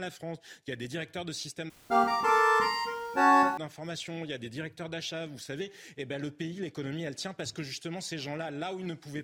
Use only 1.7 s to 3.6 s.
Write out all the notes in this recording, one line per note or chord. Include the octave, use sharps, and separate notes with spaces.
A#3 G4 F5 F6
A#5 D6
A4 A#4 A5 C6 D6
A#5 C6
A#4
C#4 F#4 C#5 A5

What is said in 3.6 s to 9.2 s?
d'information, il y a des directeurs d'achat, vous savez. Et eh ben le pays, l'économie, elle tient parce que justement ces gens-là, là où ils ne pouvaient